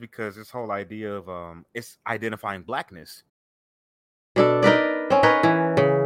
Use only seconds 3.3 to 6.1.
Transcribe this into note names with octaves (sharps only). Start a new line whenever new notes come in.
B2 D4 A4
D#4 A#4 B4 D5
C4 C#4
D#4 A#4 B4 C#5
E3
C#3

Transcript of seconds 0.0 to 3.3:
because this whole idea of um, it's identifying blackness.